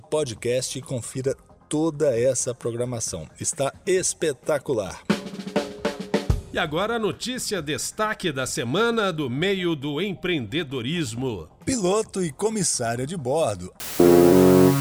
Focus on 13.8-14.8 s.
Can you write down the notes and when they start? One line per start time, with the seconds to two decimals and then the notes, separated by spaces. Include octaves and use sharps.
13.99 F2 C#3
14.33 F#2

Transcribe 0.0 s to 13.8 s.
podcast e confira toda essa programação. Está espetacular. E agora a notícia destaque da semana do meio do empreendedorismo. Piloto e comissária de bordo